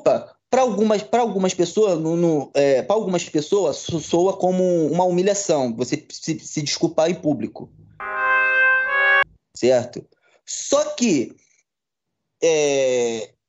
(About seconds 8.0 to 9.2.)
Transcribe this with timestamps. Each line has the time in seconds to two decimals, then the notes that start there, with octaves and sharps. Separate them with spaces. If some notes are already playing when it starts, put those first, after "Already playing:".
Already playing: G#3 C4 G4
8.15 C5
8.86 G#3 C#4 G4 C#5